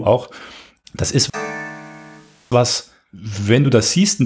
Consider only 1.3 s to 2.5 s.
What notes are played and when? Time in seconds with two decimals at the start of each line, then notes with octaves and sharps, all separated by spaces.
1.34 D3 D#3 A3 A4 D5